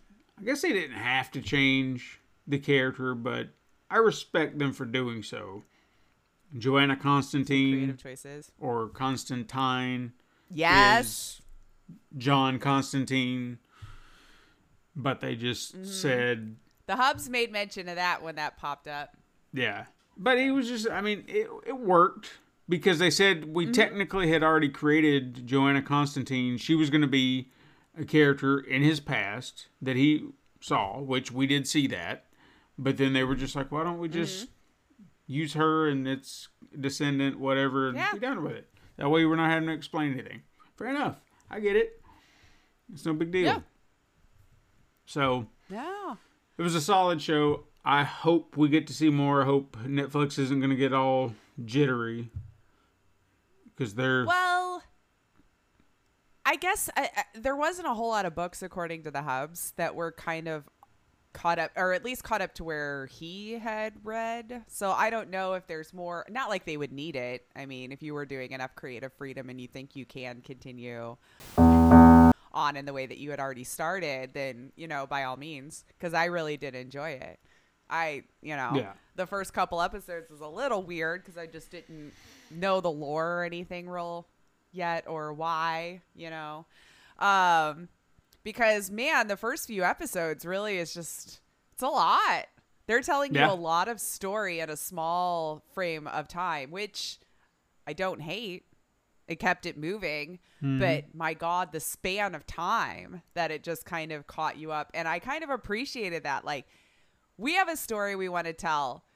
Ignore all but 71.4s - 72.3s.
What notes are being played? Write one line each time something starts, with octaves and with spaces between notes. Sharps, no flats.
E2
E2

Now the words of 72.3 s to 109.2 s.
on in the way that you had already started, then you know, by all means, because I really did enjoy it. I, you know, Yeah. the first couple episodes was a little weird because I just didn't know the lore or anything real yet or why, you know. Um because man, the first few episodes really is just it's a lot. They're telling Yeah. you a lot of story in a small frame of time, which I don't hate. It kept it moving, mm-hmm. but my god, the span of time that it just kind of caught you up and I kind of appreciated that like we have a story we want to tell.